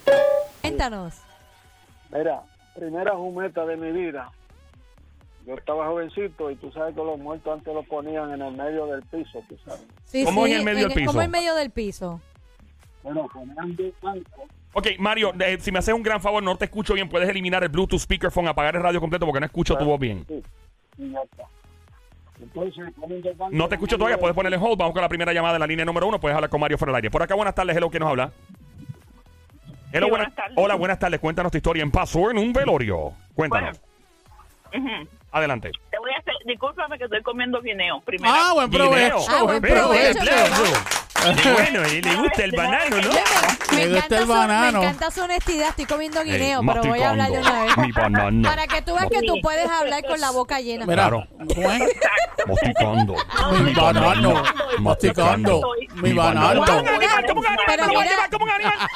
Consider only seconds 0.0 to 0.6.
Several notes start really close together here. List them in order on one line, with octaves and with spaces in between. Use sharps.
C#5 G#5 D5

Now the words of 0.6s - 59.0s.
Cuéntanos. mira, primera jumeta de mi vida. Yo estaba jovencito y tú sabes que los muertos antes los ponían en el medio del piso, tú sabes. Sí, ¿Cómo sí, en el medio del piso? Como en medio del piso. Bueno, ponían dos bancos. Ok, Mario, eh, si me haces un gran favor, no te escucho bien. Puedes eliminar el Bluetooth speakerphone, apagar el radio completo porque no escucho tu voz bien. Sí, ya está. Entonces, No te escucho todavía, puedes ponerle hold. Vamos con la primera llamada en la línea número uno. Puedes hablar con Mario fuera del aire. Por acá, buenas tardes. Hello, ¿quién nos habla? Hello, Sí, buenas buenas tardes. Hola, buenas tardes. Cuéntanos tu historia en Paso en un velorio. Cuéntanos. Adelante. Te voy a hacer, discúlpame que estoy comiendo guineo primero. Ah, buen provecho. Ah, buen buen provecho. bueno, y le gusta el banano, ¿no? Me gusta encanta el su- banano. me encanta su honestidad. Estoy comiendo Ey, guineo, pero voy a hablar de una vez. Mi banano. Para que tú veas que tú puedes hablar con la boca llena. Mira, Claro. ¿cómo es? Masticando. Mi banano. Masticando. Mi banano. Pero ¿Cómo un mira-.